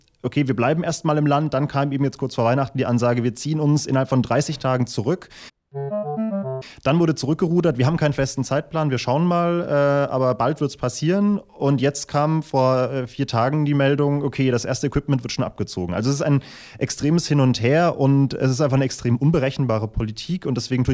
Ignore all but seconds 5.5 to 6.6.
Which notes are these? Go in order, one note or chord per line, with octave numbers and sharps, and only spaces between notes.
C#3
G#3
D3
A3
G3
C3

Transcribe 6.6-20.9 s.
Dann wurde zurückgerudert, wir haben keinen festen Zeitplan, wir schauen mal, äh, aber bald wird es passieren. Und jetzt kam vor äh, vier Tagen die Meldung, okay, das erste Equipment wird schon abgezogen. Also es ist ein extremes Hin und Her und es ist einfach eine extrem unberechenbare Politik und deswegen tue